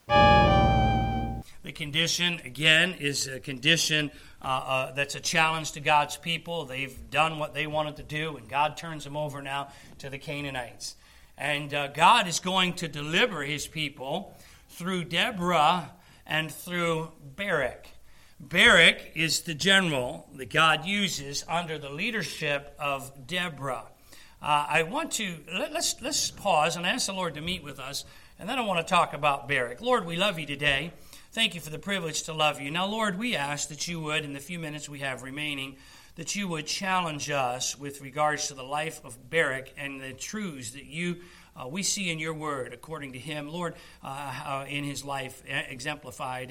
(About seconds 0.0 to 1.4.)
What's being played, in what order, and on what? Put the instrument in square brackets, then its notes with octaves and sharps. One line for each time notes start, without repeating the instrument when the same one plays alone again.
[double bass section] F1 A#1 D#2 [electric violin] D5 G#5
[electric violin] G5